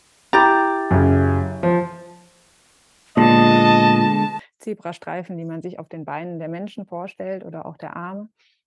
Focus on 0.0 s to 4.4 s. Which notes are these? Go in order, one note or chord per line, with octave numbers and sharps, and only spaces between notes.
E4 G4 A#5 A6
F#2 C#3
F3
A#2 D3 G#3 B3 D#5 A5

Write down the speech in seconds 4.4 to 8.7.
Zebrastreifen, die man sich auf den Beinen der Menschen vorstellt oder auch der Arme.